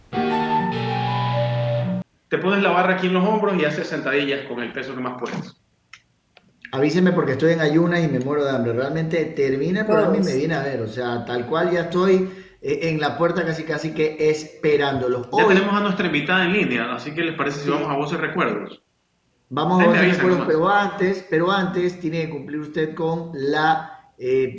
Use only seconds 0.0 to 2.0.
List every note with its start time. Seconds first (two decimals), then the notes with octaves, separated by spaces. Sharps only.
0.13 D#3 A#3 F#4 G4 D#5
0.30 A5
0.72 B1 A4 G#5
0.88 G5
1.06 B5
1.33 D5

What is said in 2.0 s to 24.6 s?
te pones la barra aquí en los hombros y haces sentadillas con el peso que más puedes. Avíseme porque estoy en ayunas y me muero de hambre. Realmente termina el programa y me viene a ver. O sea, tal cual ya estoy eh, en la puerta casi casi que esperándolo. Ya tenemos a nuestra invitada en línea, así que les parece si vamos a Voces Recuerdos. Vamos a Voces Recuerdos, pero antes, pero antes tiene que cumplir usted con la eh,